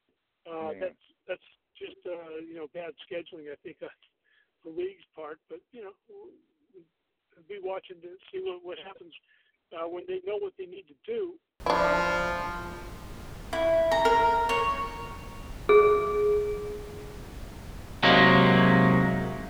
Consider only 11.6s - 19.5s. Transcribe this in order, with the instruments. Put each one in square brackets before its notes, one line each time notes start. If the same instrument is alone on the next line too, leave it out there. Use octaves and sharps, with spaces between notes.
[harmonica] F3 [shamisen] D4 E4
[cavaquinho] E4
A#5
A#4
C#5
[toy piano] G#4
[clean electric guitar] C3 F#3 G#3 A#3 D#4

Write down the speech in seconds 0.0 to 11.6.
uh, that's that's just uh, you know bad scheduling. I think uh, the league's part, but you know, we'll be watching to see what what happens uh, when they know what they need to do.